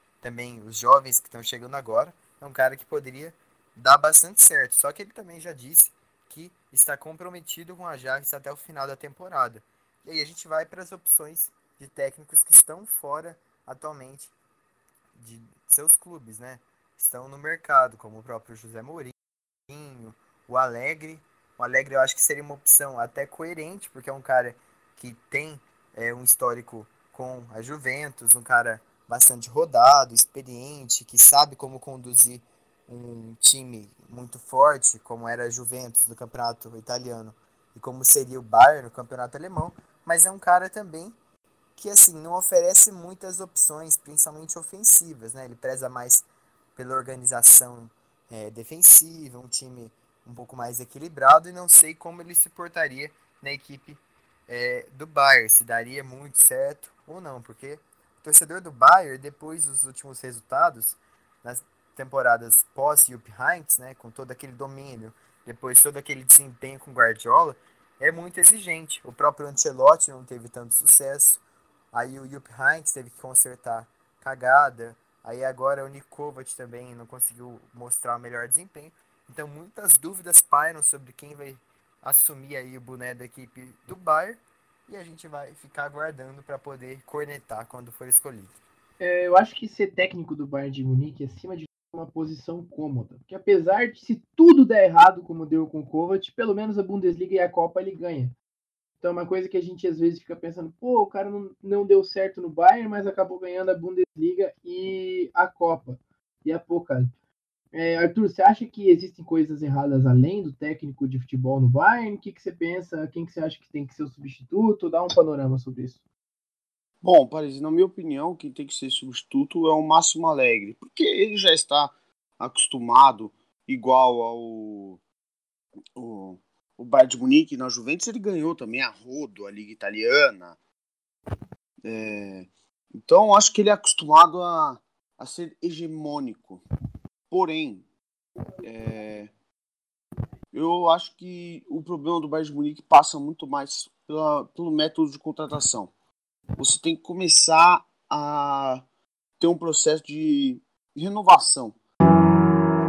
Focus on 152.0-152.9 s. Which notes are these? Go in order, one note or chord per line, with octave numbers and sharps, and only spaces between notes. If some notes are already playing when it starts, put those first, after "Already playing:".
Already playing: F#2 E3